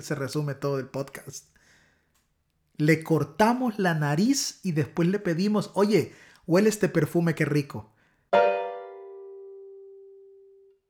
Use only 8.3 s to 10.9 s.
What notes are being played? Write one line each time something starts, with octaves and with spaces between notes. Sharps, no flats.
G4 A#4 B4 D5 F5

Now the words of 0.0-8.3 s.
se resume todo el podcast. Le cortamos la nariz y después le pedimos, oye, huele este perfume, qué rico.